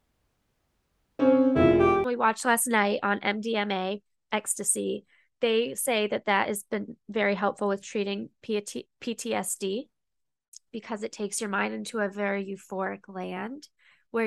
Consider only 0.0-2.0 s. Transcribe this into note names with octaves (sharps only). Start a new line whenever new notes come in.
C4 C#4
E1 E4 F4
G4